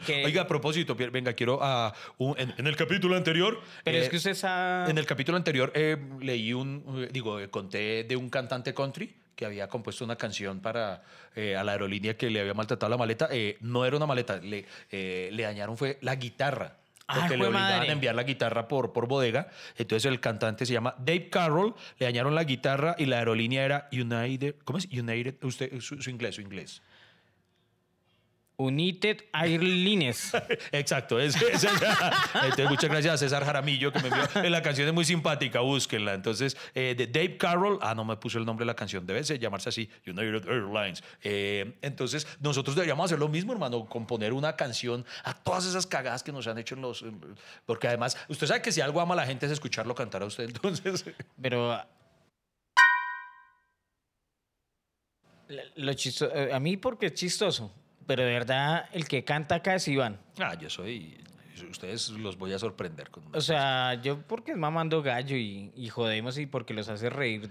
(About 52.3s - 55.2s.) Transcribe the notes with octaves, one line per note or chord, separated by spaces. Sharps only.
B5 C6 F#6 G6 A#6 D7